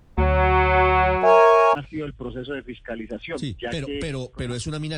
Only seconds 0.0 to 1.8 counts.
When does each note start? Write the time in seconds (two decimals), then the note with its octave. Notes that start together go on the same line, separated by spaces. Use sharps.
0.18 D2 F#3
1.23 A#4 C#5 E5 G#5